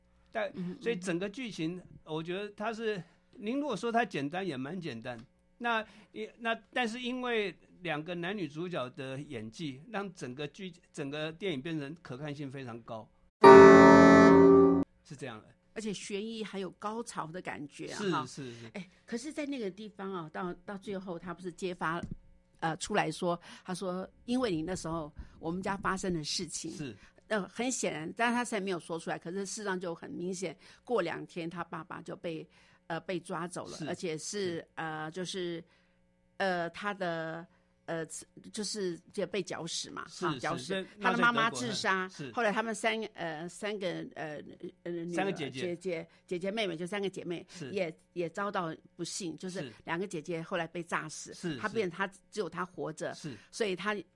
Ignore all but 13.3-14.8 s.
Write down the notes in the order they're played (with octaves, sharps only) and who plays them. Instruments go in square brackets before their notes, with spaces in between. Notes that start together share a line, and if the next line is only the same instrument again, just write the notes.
[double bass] F#1 F2 [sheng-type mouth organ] A3 [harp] C#4 F#4 [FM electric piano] G4 A#5 D6